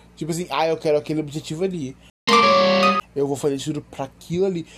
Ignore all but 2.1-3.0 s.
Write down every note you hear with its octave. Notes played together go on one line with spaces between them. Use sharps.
A3 A#3 C6 D6
G3 C#5
D#6